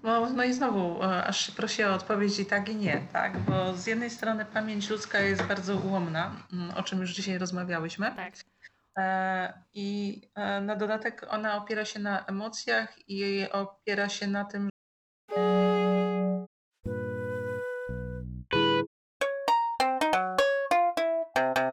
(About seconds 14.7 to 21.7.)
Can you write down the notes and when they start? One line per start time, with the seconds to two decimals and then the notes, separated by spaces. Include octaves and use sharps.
15.32 F#3 G#4 D5
16.85 G2 A#2 B4
17.89 B1
18.53 A2 D3 G3 E4 G#4 B4
19.21 C#5
19.48 A#5
19.80 C4
20.01 D#4
20.13 F#3
20.38 C#5
20.71 F4
20.97 E4
21.36 C3
21.56 C3